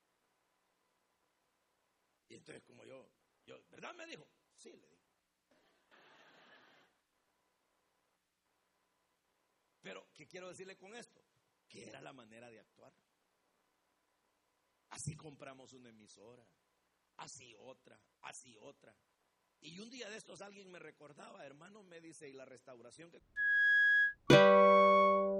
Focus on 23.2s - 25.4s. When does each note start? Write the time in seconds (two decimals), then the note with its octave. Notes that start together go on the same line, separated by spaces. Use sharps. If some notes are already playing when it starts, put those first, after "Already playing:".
23.39 G#6
24.30 G3 G4 B4 C#6